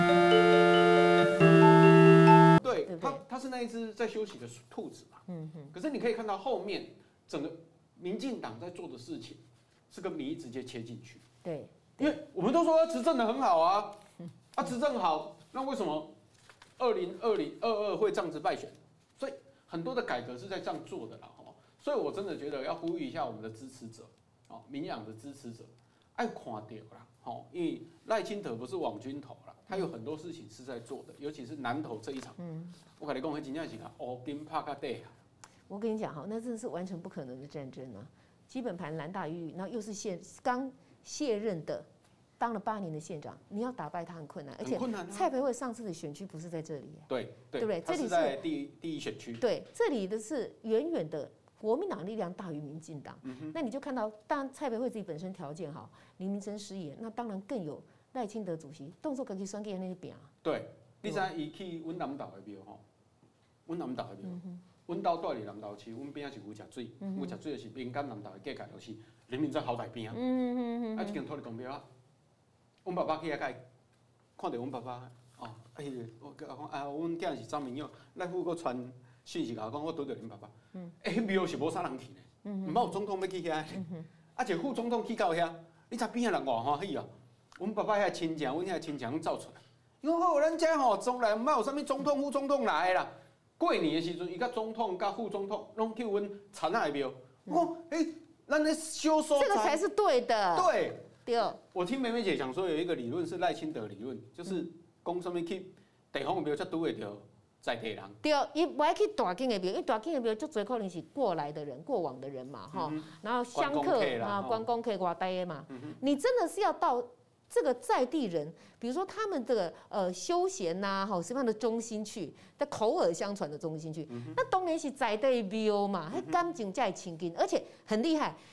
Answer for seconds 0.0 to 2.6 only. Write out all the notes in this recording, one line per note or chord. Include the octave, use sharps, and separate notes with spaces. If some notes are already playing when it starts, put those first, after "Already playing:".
Already playing: F3
D5
A4
D5
A4
D5
D5
E3 G4
A5
G4
G4
A5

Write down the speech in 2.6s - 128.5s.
对，他他是那一只在休息的兔子嘛。嗯哼。可是你可以看到后面整个民进党在做的事情，是跟民意直接切进去。对，因为我们都说他执政的很好啊，他执政好，那为什么二零二零二二会这样子败选？所以很多的改革是在这样做的啦。所以，我真的觉得要呼吁一下我们的支持者，哦，民养的支持者，爱看到啦，哦，因为赖清德不是网军头啦，他有很多事情是在做的，尤其是南投这一场，嗯，我跟你讲，真正是个乌金帕卡地啊。我跟你讲哈，那真的是完全不可能的战争啊！基本盘蓝大于绿，然后又是现刚卸任的当了八年的县长，你要打败他很困难，而且蔡培慧上次的选区不是在这里耶，对对对不对他这里是在第一第一选区。对，这里的是远远的国民党力量大于民进党，那你就看到，当然蔡培慧自己本身条件好，林明溱失言，那当然更有赖清德主席动作跟去选举的那些饼啊，对，你知伊去阮南投的庙吼，阮南投的庙，阮兜住伫南岛市，阮边仔是有食水，有食水就是民间南岛的价格就是林明溱后台边啊，啊一间土地公庙啊，阮爸爸去遐甲伊看到阮爸爸，哦，哎，我甲讲啊，阮囝是张明勇，赖副阁传讯息甲我讲，我拄着恁爸爸，哎，迄庙是无啥人去呢，毋捌有总统要去遐，啊，一个副总统去到遐，你知边仔人偌欢喜哦，阮爸爸遐亲戚，阮遐亲戚拢走出来。因为吼，咱遮吼从来毋捌有啥物总统、副总统来啦。过年的时阵，伊甲总统、甲副总统拢去阮田仔庙。我讲，哎，咱咧修说。这个才是对的。对。对。我听梅梅姐讲说，有一个理论是赖清德理论，就是讲什么去地方庙才拄会着在地人。对，伊不爱去大间的庙，因为大间的庙就最可能是过来的人、过往的人嘛，哈、嗯。然后香客啊，观光客外带的嘛。嗯、你真的是要到。这个在地人，比如说他们这个呃休闲呐，哈什么样的中心去，在口耳相传的中心去，嗯、那当然是在地庙嘛，还干净再清净，而且很厉害，